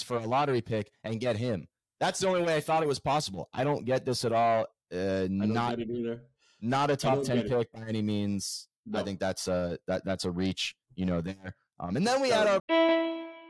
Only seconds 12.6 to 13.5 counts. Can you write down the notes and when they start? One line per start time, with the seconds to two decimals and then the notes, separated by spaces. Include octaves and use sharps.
12.69 E4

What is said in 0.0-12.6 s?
for a lottery pick and get him. That's the only way I thought it was possible. I don't get this at all. Uh, not, not a top 10 pick by any means. No. I think that's a, that, that's a reach, you know, there. Um, and then we had our